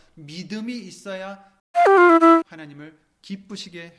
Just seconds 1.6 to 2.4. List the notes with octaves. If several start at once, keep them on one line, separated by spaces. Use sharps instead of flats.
F5
G4
F4
E4
E4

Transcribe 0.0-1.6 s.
믿음이 있어야